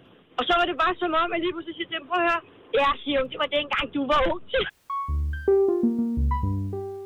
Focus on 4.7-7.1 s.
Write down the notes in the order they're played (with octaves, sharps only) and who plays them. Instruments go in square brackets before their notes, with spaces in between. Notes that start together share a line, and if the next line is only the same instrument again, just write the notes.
[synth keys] C#6
D2
G6
G4
F4
A#3
A#3
C#2
B5
G2
G4